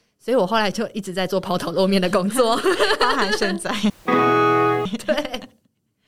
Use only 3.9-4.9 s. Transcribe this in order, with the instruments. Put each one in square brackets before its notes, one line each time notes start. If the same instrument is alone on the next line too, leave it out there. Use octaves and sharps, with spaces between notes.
[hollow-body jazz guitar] B2 B3 [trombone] E3 [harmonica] F#4 [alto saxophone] G#4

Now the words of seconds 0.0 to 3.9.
所以我后来就一直在做抛头露面的工作，包含现在。